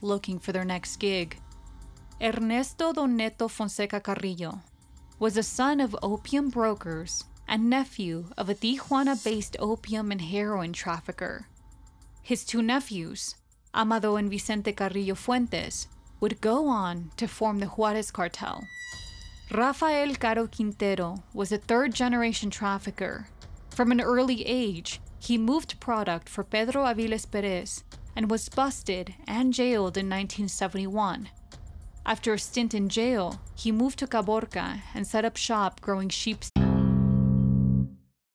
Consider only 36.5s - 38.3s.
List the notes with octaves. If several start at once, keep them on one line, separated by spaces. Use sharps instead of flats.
C2 F2